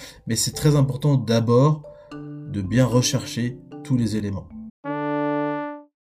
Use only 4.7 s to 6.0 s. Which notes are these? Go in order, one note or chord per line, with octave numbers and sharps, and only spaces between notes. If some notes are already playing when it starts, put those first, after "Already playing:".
D3 D4